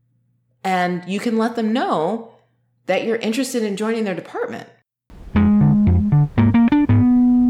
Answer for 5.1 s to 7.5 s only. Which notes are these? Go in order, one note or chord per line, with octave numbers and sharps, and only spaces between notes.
F2 G#3
D3
F2
D3
G#2 A#3
A#3
D4
G#2 B3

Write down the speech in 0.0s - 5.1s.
and you can let them know that you're interested in joining their department.